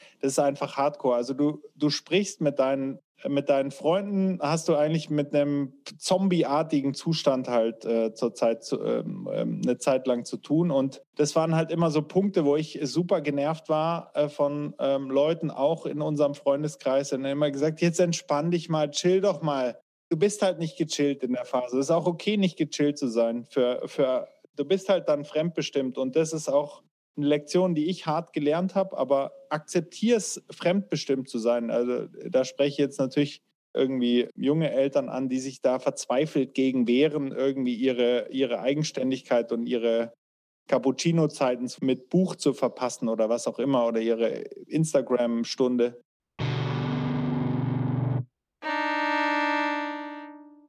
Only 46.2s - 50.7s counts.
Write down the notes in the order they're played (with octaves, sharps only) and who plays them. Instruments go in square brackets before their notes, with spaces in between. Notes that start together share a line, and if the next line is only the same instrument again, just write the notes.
[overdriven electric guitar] B2 D3
[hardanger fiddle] D4 D#4